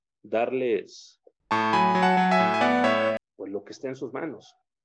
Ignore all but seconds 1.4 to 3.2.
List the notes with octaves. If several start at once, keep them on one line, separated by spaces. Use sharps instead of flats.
A2 A5 C#6
F#3 G#5 B5
F#3
F#5 A5
F#3
E5 G#5
A2
G#5
B3 D5 F#5
A2 C#5 E5